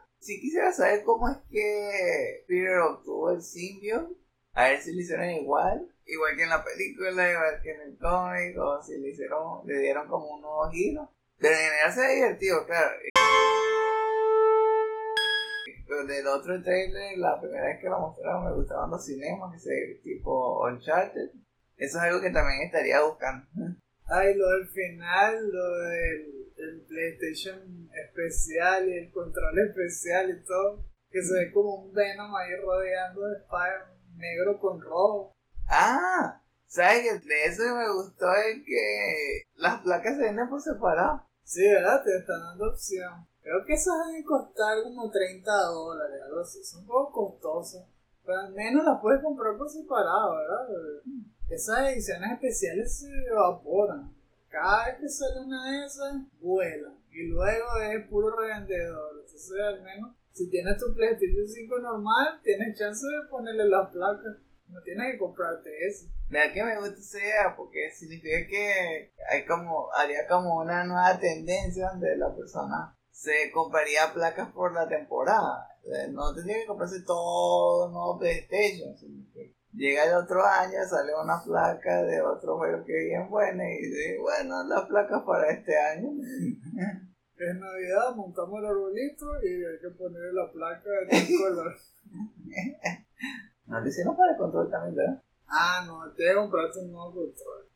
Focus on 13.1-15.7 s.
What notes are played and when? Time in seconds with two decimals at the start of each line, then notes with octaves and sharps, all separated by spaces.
13.16 A4 C5 C6 C#6
15.17 G#6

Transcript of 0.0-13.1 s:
sí quisiera saber cómo es que Peter obtuvo el simbio. A ver si lo hicieron igual. Igual que en la película, igual que en el cómic, o si le hicieron, le dieron como un nuevo giro. En general se ve divertido, claro.